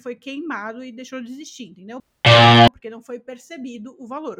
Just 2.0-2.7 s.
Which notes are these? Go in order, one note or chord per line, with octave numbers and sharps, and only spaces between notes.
A#2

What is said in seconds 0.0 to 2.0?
foi queimado e deixou de existir, entendeu?